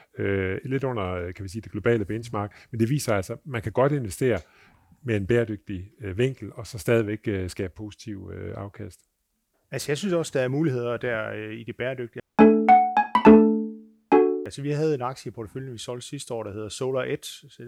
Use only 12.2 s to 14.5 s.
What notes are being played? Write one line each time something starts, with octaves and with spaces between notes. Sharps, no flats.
A3 D4 A4 G#5
F#5
G#5
B5
A3 D4 A4 A5
D4 F#4 A4 G#5